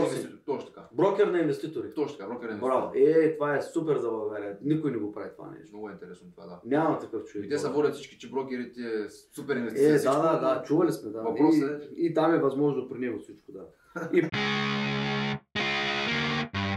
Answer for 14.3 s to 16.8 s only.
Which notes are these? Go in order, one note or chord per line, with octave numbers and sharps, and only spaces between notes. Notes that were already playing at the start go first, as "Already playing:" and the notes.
C#2 G#3
G#3 F4
D2 A#3
G2